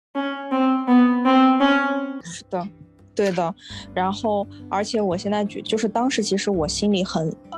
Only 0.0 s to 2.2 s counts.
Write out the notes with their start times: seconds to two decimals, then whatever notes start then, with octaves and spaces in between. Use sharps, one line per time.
0.15 C#4
0.52 C4
0.88 B3
1.25 C4
1.60 C#4